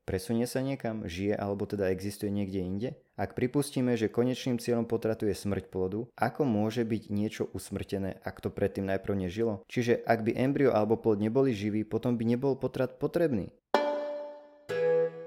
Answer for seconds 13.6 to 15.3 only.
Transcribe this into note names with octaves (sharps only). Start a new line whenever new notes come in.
D4
E3 B3 G#4